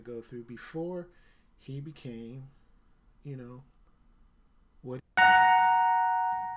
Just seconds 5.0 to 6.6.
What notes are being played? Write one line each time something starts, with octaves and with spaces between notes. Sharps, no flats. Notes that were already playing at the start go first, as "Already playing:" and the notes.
F#5 A#5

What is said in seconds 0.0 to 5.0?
to go through before he became, you know, what